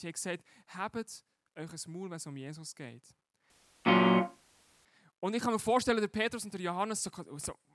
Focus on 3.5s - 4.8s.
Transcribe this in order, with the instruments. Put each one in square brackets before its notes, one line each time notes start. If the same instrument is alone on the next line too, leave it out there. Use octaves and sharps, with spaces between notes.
[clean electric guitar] A#2 F#3 C#4 F4